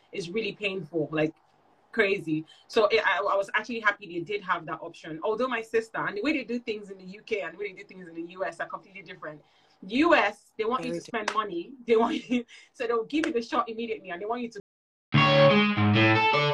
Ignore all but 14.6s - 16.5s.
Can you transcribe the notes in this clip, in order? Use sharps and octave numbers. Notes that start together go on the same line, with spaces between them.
D2 C#5
G#3
G#2
A2
A4
A4 D5